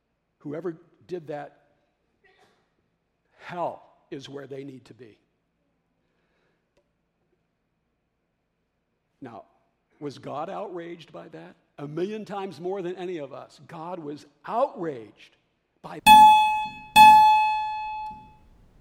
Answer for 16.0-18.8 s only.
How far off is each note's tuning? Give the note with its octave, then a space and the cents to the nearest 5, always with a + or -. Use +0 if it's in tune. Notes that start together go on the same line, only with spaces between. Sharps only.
A5 -45
A5 -40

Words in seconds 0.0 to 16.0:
Whoever did that, hell is where they need to be. Now, was God outraged by that? A million times more than any of us. God was outraged by